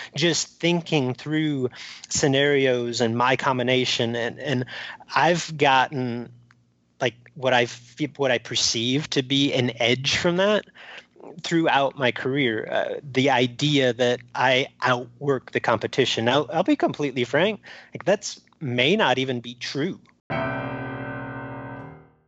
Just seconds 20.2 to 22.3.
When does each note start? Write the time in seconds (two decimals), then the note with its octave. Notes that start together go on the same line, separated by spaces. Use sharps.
20.30 D#1 C2 E5 G5 C#7